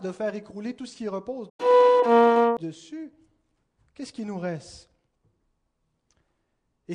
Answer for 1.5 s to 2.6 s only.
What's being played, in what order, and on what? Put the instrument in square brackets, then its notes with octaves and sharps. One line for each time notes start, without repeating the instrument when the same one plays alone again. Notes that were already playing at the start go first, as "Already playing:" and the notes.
[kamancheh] B4
A#3